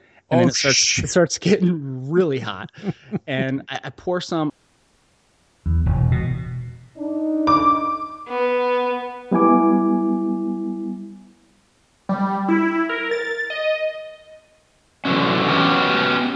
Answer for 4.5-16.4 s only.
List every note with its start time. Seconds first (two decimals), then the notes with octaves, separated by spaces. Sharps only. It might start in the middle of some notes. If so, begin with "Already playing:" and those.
5.66 E2
5.86 E1
6.11 B2
6.97 D4 D#4
7.47 D6
8.29 B3
9.31 G3 B3 E4 G#5 D6
12.09 G3
12.49 E4
12.89 A#4
13.11 A6
13.50 D#5
15.05 D3 E3 F#3 C#4
15.48 B3 C#4 F#4 G4